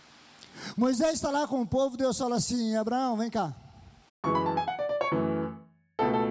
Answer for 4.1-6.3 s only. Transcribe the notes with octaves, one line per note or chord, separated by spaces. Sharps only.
F#2 E3 G#3 C#6
B5
A5
G#5
F#5
D5
D5
C#5
F#2 E3 A3
C#2 B2 A3 A4
A4